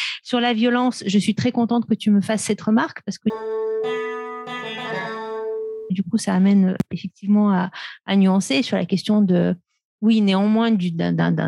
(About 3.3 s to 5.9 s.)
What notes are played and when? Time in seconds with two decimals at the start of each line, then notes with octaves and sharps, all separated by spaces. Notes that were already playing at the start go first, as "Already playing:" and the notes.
Already playing: A3
3.84 B3
4.47 B3
4.63 A3
4.78 B3
4.85 A3
4.92 F#3
5.01 A3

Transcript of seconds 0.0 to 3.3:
Sur la violence, je suis très contente que tu me fasses cette remarque parce que